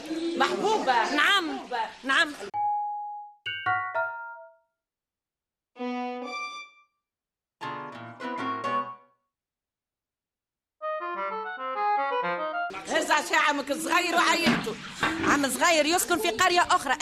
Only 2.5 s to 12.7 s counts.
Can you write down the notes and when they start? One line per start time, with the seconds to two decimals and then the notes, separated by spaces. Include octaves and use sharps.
2.54 G#5
3.46 F#6 G6 C#7 F7 F#7
3.66 F#5 C#6 F6 F#6 A#6 B6
3.95 E5 A#5 F6
5.78 B3
6.26 D6
7.61 B2 D3 F4 G#4 A5 A#5
7.92 A#2 E3
8.20 B3 C4 E4 B4 C5
8.37 A2 C4 C#4 F#4 A#4
8.64 B2 G3 G#3 B3 C#5
10.83 D#5
11.01 F4
11.16 G3
11.31 A4
11.45 F#5
11.58 C4
11.76 G#4
11.98 C#4
12.11 B4
12.23 F3
12.38 D#4
12.53 F5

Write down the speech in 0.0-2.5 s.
محبوبة. نعم. نعم.